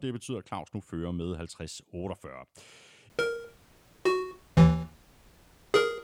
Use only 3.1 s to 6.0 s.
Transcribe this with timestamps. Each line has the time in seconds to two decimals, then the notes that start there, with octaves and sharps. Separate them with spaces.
3.19 A#4
4.05 F#4
4.57 D#2 E3
5.74 G#4 A#4